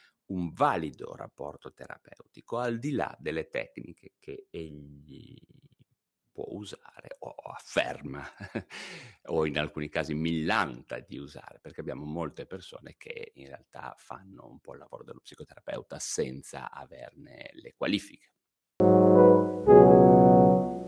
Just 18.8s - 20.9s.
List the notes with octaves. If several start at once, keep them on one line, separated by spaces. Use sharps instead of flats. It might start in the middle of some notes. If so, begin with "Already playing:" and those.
Already playing: G#2 F#3
B4
C#2 B2 F#3 G#4